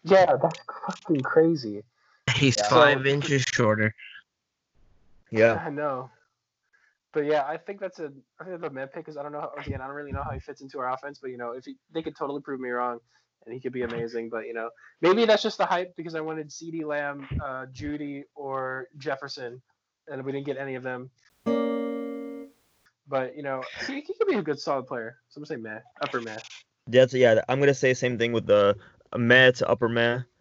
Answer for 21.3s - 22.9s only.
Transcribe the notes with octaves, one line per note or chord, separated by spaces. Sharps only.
A#3 C#4 D5